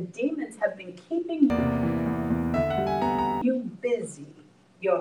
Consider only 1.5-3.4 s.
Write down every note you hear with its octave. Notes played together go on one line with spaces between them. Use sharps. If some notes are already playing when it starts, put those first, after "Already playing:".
Already playing: E2 A#3 D5
C3
E3
E2
E2
D3 E5
F#5
G3
G#5
B3 A#5
A#5